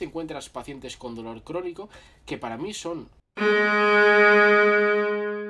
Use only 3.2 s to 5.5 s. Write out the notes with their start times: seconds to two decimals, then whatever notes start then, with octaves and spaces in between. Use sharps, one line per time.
3.38 G#3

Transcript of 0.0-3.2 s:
encuentras pacientes con dolor crónico que para mí son